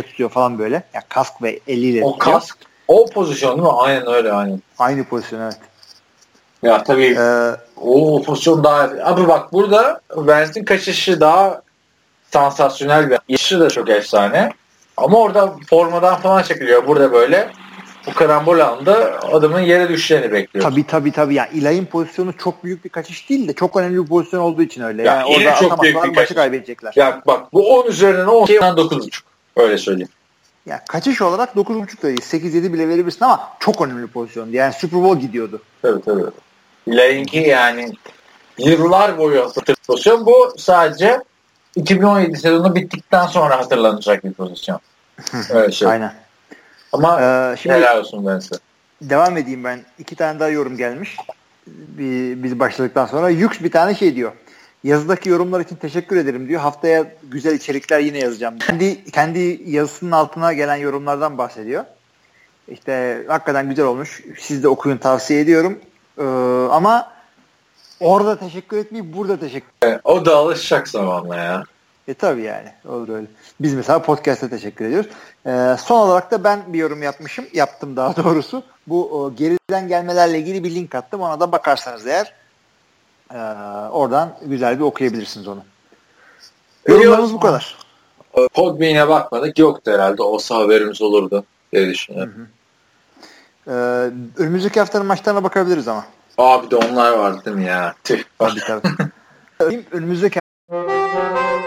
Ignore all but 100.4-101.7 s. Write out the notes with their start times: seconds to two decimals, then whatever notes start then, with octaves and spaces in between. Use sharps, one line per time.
100.71 F3
100.87 G4
101.13 F#3
101.35 C5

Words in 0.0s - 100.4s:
tutuyor falan böyle. Ya kask ve eliyle o tutuyor. kask o pozisyon değil mi? Aynen öyle aynen. Aynı pozisyon evet. Ya tabii ee, o pozisyon daha abi bak burada Vance'in kaçışı daha sansasyonel bir yaşı da çok efsane. Ama orada formadan falan çekiliyor. Burada böyle bu karambol anda adamın yere düşeceğini bekliyor. Tabii tabii tabii. Yani İlay'ın pozisyonu çok büyük bir kaçış değil de çok önemli bir pozisyon olduğu için öyle. Ya yani orada çok büyük bir maçı kaybedecekler. Ya bak bu 10 üzerinden 10 9.5. Öyle söyleyeyim. Ya kaçış olarak 9.5 da değil. 8-7 bile verebilirsin ama çok önemli pozisyon. Yani Super Bowl gidiyordu. Tabii tabii. İlay'ınki yani yıllar boyu pozisyon. Bu sadece 2017 sezonu bittikten sonra hatırlanacak bir pozisyon. Öyle şey. Aynen. Ama ee, şimdi helal olsun ben size. Devam edeyim ben. İki tane daha yorum gelmiş. Biz başladıktan sonra. Yük bir tane şey diyor. Yazıdaki yorumlar için teşekkür ederim diyor. Haftaya güzel içerikler yine yazacağım. Kendi kendi yazısının altına gelen yorumlardan bahsediyor. İşte hakikaten güzel olmuş. Siz de okuyun tavsiye ediyorum. Ee, ama orada teşekkür etmeyip burada teşekkür evet, O da alışacak zamanla ya. E tabi yani olur öyle. Biz mesela podcast'a teşekkür ediyoruz. Ee, son olarak da ben bir yorum yapmışım. Yaptım daha doğrusu. Bu o, geriden gelmelerle ilgili bir link attım. Ona da bakarsanız eğer e, oradan güzel bir okuyabilirsiniz onu. Yorumlarımız bu kadar. Podbean'e bakmadık. Yoktu herhalde. Olsa haberimiz olurdu diye düşünüyorum. Hı hı. Ee, önümüzdeki haftanın maçlarına bakabiliriz ama. Abi de onlar vardı değil mi ya? Tüh. Tabii tabii. Önümüzdeki